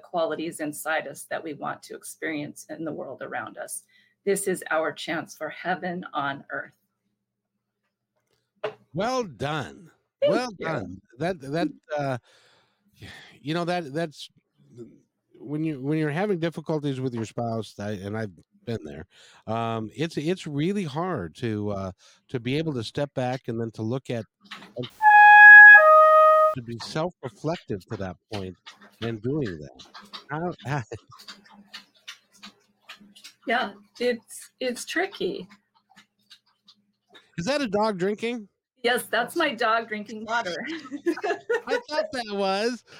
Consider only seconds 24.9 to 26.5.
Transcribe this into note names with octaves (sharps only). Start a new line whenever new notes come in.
G#5
D#5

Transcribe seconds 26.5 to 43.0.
to be self-reflective to that point and doing that how, how, Yeah, it's it's tricky. is that a dog drinking Yes, that's my dog drinking water. I thought that was